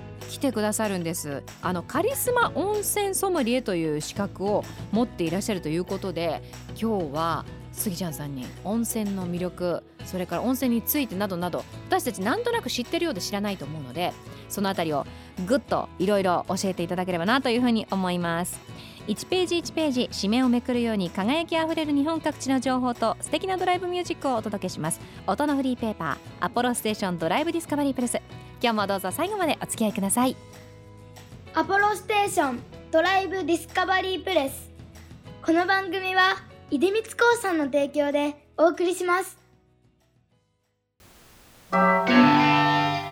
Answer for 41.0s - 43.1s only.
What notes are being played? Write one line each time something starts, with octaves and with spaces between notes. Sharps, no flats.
F#3 G4 E5
G2 B3 F4 C5 C#5 F#5
D3 B3 D4
F5 B5